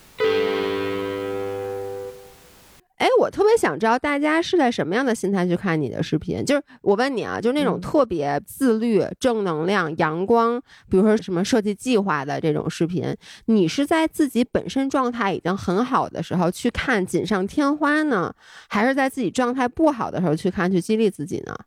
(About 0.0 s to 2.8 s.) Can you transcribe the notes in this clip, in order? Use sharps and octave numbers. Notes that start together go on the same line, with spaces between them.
G4 A4 B4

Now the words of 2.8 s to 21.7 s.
哎，我特别想知道大家是在什么样的心态去看你的视频？就是我问你啊，就是那种特别自律、正能量、阳光，比如说什么设计计划的这种视频，你是在自己本身状态已经很好的时候去看锦上添花呢，还是在自己状态不好的时候去看去激励自己呢？